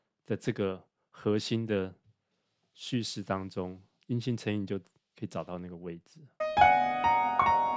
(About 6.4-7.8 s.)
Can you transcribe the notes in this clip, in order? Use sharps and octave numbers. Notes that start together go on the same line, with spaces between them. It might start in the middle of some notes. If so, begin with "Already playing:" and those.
Already playing: D#5
G#5
F#5
A#5
C#6
A#5